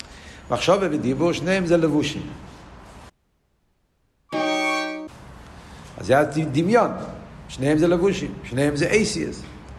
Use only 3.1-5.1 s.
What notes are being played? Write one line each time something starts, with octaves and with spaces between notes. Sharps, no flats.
F#3 D#4 G4 G5 C#6